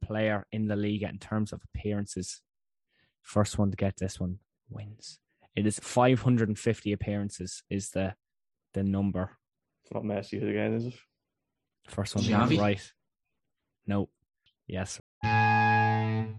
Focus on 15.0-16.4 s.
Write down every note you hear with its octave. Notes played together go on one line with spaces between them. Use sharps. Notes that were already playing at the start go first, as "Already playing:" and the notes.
A2 G#5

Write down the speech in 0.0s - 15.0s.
player in La Liga in terms of appearances? First one to get this one wins. It is 550 appearances, is the the number. It's not Messi again, is it? First one Xavi? right. Nope. Yes,